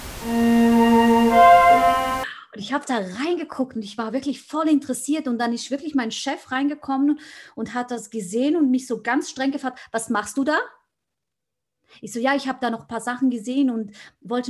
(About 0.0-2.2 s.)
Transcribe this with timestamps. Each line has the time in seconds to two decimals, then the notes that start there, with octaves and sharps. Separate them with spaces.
0.24 A#3 A#5
1.30 C5 F5
1.74 C4